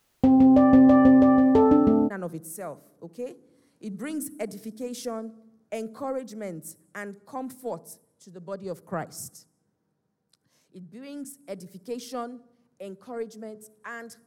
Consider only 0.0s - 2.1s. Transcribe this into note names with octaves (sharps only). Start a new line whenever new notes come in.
C4
C4
D5
C4
D5
C4
D5
C4
A4
D4
A3